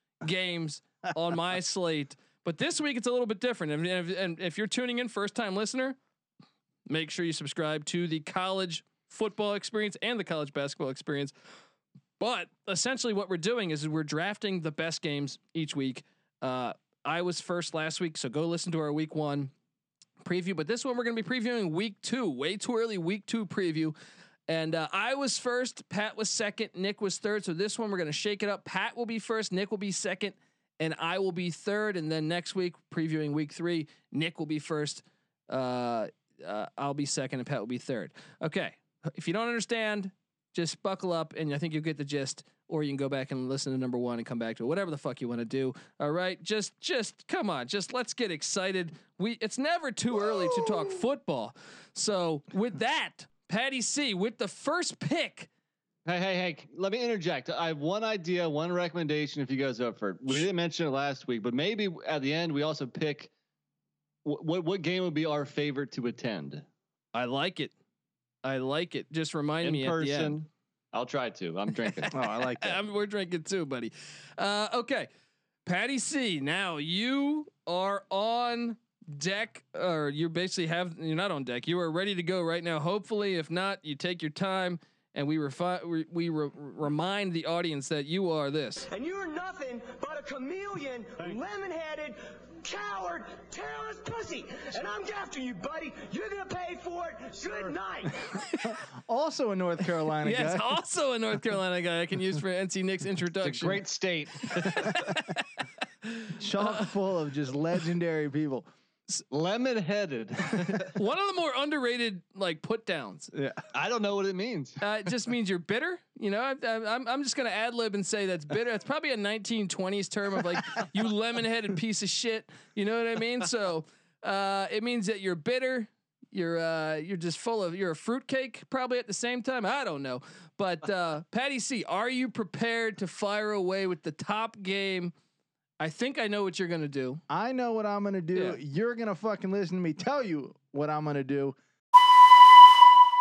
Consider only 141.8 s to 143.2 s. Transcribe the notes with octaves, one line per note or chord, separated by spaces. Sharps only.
B5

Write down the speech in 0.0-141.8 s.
games on my slate. But this week it's a little bit different. And if, and if you're tuning in, first time listener, make sure you subscribe to the college football experience and the college basketball experience. But essentially, what we're doing is we're drafting the best games each week. Uh, I was first last week, so go listen to our week one preview. But this one, we're going to be previewing week two, way too early week two preview. And uh, I was first, Pat was second, Nick was third. So this one, we're going to shake it up. Pat will be first, Nick will be second, and I will be third. And then next week, previewing week three, Nick will be first, uh, uh, I'll be second, and Pat will be third. Okay. If you don't understand, just buckle up and I think you'll get the gist. Or you can go back and listen to number one and come back to it. Whatever the fuck you want to do. All right. Just just come on. Just let's get excited. We it's never too early to talk football. So with that, Patty C with the first pick. Hey, hey, hey! Let me interject. I have one idea, one recommendation. If you guys are up for it, we didn't mention it last week, but maybe at the end we also pick what what, what game would be our favorite to attend I like it. I like it. Just remind in me at the end. person. I'll try to. I'm drinking. oh, I like that. I mean, we're drinking too, buddy. Uh, okay, Patty C. Now you are on deck, or you basically have you're not on deck. You are ready to go right now. Hopefully, if not, you take your time. And we refi- we, we re- remind the audience that you are this. And you're nothing but a chameleon, lemon-headed, coward, terrorist pussy. And I'm after you, buddy. You're gonna pay for it. Good night. Also a North Carolina Yes, guy. also a North Carolina guy I can use for NC Nick's It's a introduction. great state. Chock full of just legendary people. Lemon headed. One of the more underrated like put downs. Yeah. I don't know what it means. Uh, it just means you're bitter. You know, I, I'm I'm just gonna ad lib and say that's bitter. That's probably a 1920s term of like you lemon headed piece of shit. You know what I mean? So uh, it means that you're bitter. You're uh, you're just full of you're a fruitcake probably at the same time. I don't know, but uh, Patty C, are you prepared to fire away with the top game? I think I know what you're gonna do. I know what I'm gonna do. Yeah. You're gonna fucking listen to me tell you what I'm gonna do.